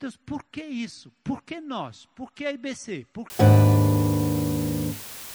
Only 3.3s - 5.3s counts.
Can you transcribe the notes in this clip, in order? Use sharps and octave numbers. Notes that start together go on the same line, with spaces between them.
D#2 G#2 D4 B4 F#5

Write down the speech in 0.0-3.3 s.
Deus, por que isso? Por que nós? Por que a IBC? Por